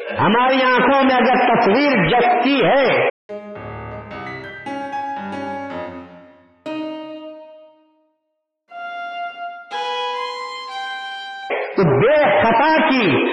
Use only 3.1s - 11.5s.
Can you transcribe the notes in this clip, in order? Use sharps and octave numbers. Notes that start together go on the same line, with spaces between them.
G#3
D1
G#3
C2
B6
G6
C#4
G#5
G2
C#4
F2
D#4
F5
B4 G#5
C6
G5